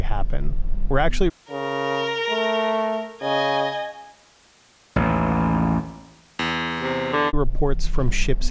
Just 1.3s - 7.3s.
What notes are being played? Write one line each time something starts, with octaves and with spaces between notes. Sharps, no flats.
C#3 A#4
A3
C#3 D#5 G#5
A1 D#2
E2
C3
D3